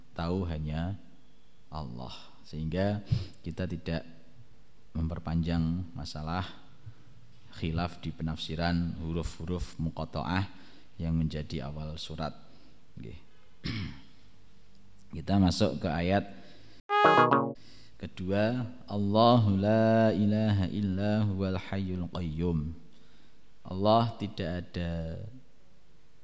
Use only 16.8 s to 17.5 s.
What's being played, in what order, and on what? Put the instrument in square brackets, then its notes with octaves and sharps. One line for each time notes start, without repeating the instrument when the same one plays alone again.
[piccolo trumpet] G#4
[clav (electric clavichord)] D#3 F#3
B2 D#3
A#2 C#3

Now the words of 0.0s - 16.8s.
tahu hanya Allah sehingga kita tidak memperpanjang masalah khilaf di penafsiran huruf-huruf muqatta'ah yang menjadi awal surat. Kita masuk ke ayat